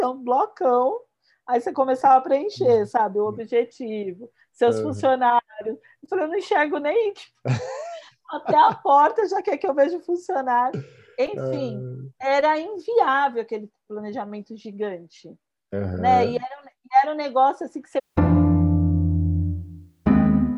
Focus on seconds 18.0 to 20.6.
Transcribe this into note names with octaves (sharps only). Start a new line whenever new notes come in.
F2 E3 F3 D4
D#2 G#3 B3 C4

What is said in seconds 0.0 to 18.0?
um blocão. Aí você começava a preencher, sabe? O objetivo, seus uhum. funcionários. Eu falei, eu não enxergo nem tipo, até a porta, já quer que eu veja o funcionário. Enfim, uhum. era inviável aquele planejamento gigante. Uhum. Né? E era, era um negócio assim que você